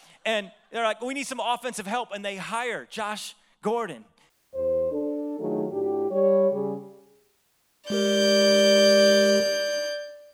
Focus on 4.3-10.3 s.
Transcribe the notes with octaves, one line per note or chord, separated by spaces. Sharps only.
E2 C5
D4 A4
D#3 F#3 A3 D#4 F4 G#4
A2 D4 F#4 G4
G3 C#5
C#3 G3 G#4
G#3 G4 A#4 D5 G6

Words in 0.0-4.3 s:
And they're like, we need some offensive help. And they hire Josh Gordon.